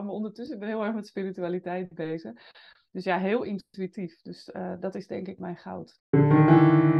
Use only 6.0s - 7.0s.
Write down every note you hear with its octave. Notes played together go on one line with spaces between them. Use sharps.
D3
D#3
E3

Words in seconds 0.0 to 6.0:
Maar ondertussen ben ik heel erg met spiritualiteit bezig. Dus ja, heel intuïtief. Dus eh, dat is denk ik mijn goud.